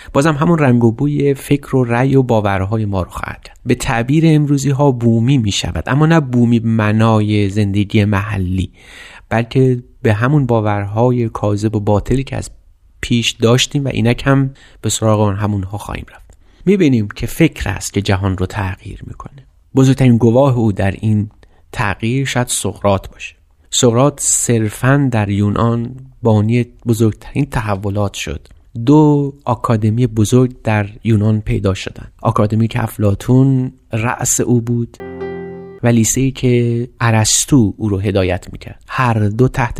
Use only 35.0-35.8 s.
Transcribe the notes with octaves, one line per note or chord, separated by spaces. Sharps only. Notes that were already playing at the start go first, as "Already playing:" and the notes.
Already playing: F2 C3 F3 G4
G4